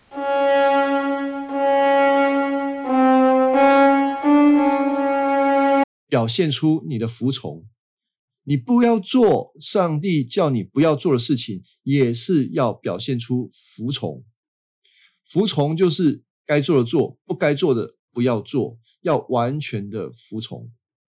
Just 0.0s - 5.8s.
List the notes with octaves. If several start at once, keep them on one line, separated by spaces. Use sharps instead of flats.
C#4
C#4
C4
C#4
D4
C#4
C#4